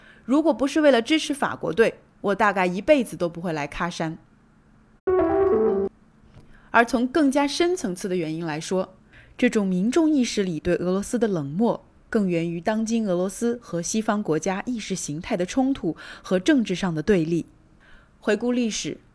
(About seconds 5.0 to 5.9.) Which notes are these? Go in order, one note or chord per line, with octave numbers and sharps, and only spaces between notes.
F#4
E4
G4
F#4
A3
G3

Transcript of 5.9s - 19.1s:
而从更加深层次的原因来说，这种民众意识里对俄罗斯的冷漠，更源于当今俄罗斯和西方国家意识形态的冲突和政治上的对立。回顾历史。